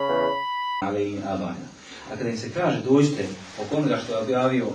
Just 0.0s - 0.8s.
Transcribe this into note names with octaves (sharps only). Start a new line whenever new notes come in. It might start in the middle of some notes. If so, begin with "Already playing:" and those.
Already playing: C#3 B5
E2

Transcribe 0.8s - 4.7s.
عَلَيْهِ آبَائِنَا A kada im se kaže dođite o onoga što je objavio